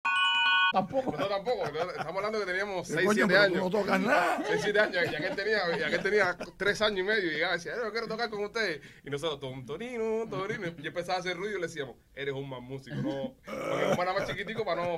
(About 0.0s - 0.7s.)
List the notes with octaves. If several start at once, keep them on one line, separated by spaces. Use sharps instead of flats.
A#5 C#6 F#6 D#7
F#7
D#7
D#7
A#5 C#6 F#6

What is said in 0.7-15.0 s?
tampoco. Nosotros tampoco, estamos hablando que teníamos Eh, 6, coño, 7 pero tú años. no tocas nada. 6, 7 años, y aquel tenía, y aquel tenía 3 años y medio, y llegaba y decía, "Eh, yo quiero tocar con ustedes. Y nosotros, tom, torino, torino, y yo empezaba a hacer ruido y le decíamos, eres un más músico, no. Porque como era más chiquitico para no,